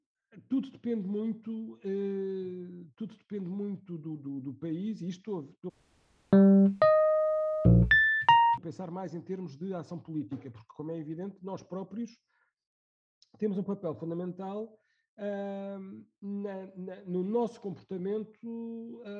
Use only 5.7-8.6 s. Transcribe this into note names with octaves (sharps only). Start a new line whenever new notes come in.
G3
D#5
A#1
A6
A#5